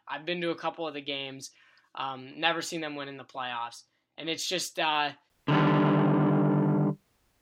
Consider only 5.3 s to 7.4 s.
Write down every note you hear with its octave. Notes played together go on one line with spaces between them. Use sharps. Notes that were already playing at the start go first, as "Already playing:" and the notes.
D3 D#3 G3